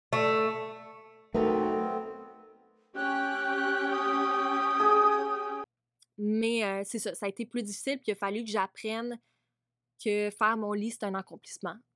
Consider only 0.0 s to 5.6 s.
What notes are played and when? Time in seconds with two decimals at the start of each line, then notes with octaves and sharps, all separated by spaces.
0.13 A3
1.34 B1 A3 B3 C4 A#4 B4
2.96 C#4 G4 G5 F#6
3.92 D#6
4.80 G#4